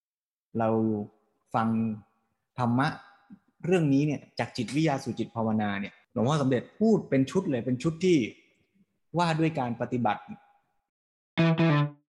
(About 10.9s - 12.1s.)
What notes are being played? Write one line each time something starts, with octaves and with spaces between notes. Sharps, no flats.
E3
E3
D3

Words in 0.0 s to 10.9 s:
เราฟังธรรมะเรื่องนี้เนี่ยจากจิตวิทยาสู่จิตภาวนาเนี่ย หลวงพ่อสมเด็จพูดเป็นชุดเลยเป็นชุดที่ว่าด้วยการปฏิบัติ